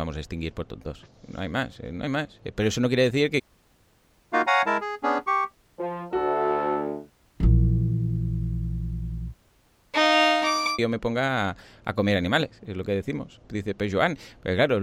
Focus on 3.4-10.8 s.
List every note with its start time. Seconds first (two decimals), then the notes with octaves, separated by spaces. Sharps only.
4.33 A#3 D#4 F4 F#4 F5
4.47 C#5 F5 F#5 G#5 A#5
4.66 G#3 E4 A#4 A5
4.81 G#4
5.03 B3 C#4 D4 G#4
5.27 G4 C#6
5.79 F3
6.13 D2 F#4 A4
7.40 A#1 E3
9.95 D#4 F5
10.44 D6